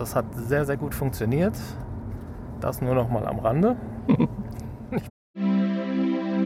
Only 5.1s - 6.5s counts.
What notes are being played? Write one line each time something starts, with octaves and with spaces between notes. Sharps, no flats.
G3 C4 E4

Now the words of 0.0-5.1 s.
das hat sehr, sehr gut funktioniert. Das nur noch mal am Rande. ich